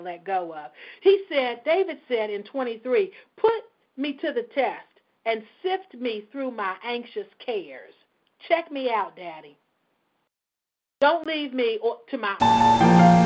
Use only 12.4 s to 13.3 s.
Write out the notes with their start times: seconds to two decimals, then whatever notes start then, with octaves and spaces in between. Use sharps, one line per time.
12.41 A#2 A5
12.60 A5
12.80 F3 A#3 G5
12.99 F5